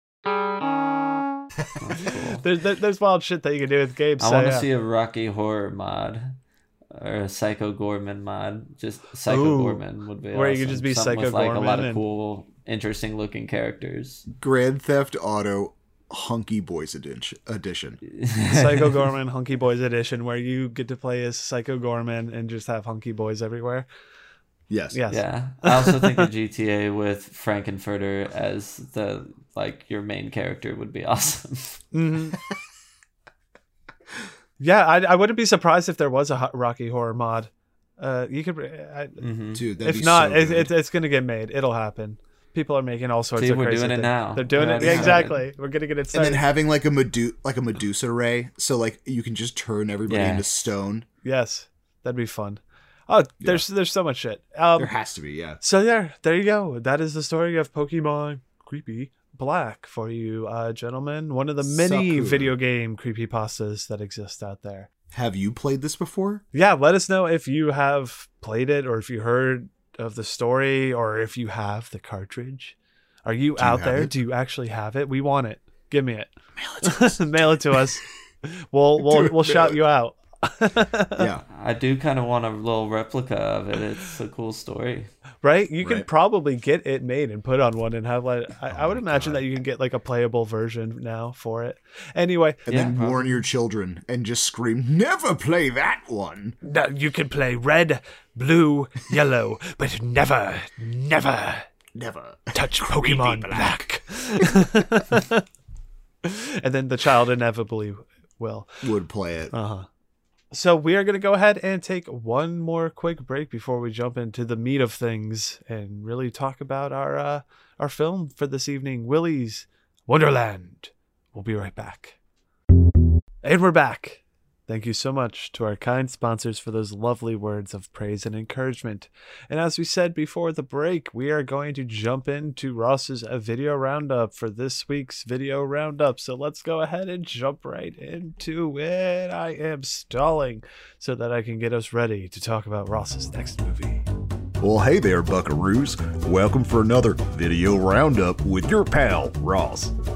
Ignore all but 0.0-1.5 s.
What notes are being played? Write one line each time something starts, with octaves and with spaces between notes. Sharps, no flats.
G3 G#4
D#3 C#4